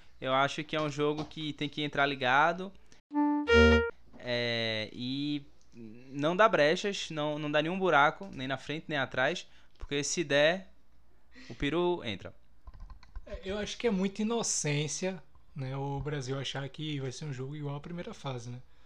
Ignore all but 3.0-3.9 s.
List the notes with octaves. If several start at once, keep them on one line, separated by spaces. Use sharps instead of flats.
D4
D#2 A#4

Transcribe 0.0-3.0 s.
eu acho que é um jogo que tem que entrar ligado